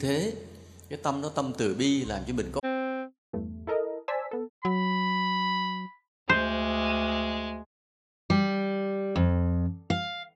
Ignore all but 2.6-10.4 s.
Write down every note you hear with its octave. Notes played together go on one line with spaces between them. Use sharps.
C4
E2 G2 A3
E4 A4 A#4 D#5
C5 D5 G#5 A5 E6 B6
B3 A4
F#3 B5
D2 G#3 C5
G3
F2
F5